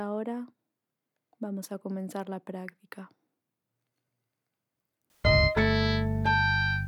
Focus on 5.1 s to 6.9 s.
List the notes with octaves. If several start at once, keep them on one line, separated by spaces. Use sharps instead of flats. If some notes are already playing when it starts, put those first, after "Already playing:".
D1 G1 C#2 D#5 C6
G1 A3 E4 A6 C#7
G5 A5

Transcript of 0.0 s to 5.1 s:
ahora vamos a comenzar la práctica.